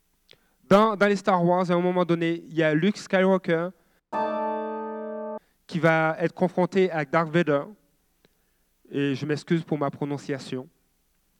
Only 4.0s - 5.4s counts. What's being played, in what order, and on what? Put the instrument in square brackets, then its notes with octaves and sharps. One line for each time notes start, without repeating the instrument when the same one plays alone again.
[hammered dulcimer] A3 D#4 D5 A5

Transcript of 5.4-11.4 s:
qui va être confronté avec Darth Vader. Et je m'excuse pour ma prononciation.